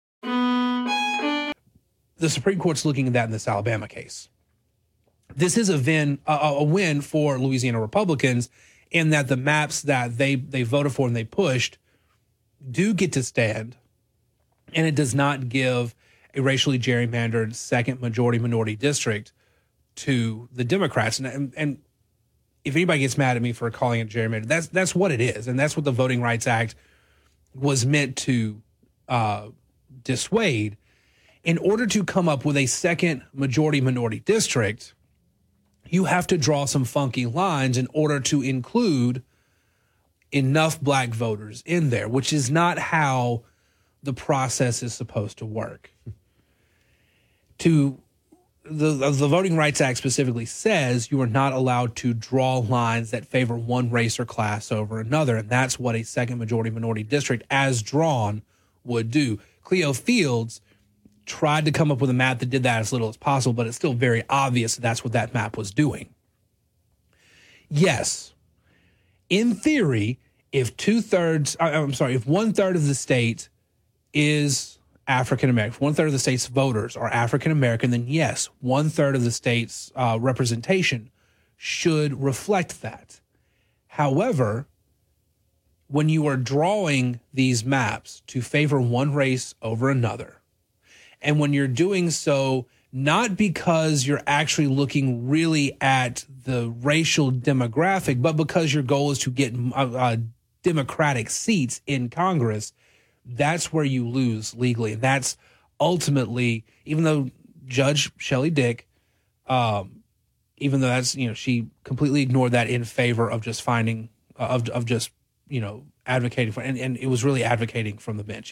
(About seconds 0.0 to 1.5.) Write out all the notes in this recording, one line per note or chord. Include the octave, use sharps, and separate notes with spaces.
B3
G#5
D4